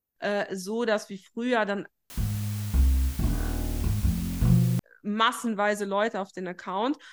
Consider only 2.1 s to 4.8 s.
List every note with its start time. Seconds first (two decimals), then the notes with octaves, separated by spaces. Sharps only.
2.17 G#2
2.74 C2
3.19 D#1 D4
3.84 G#2
4.03 F1 F2
4.41 B2 F3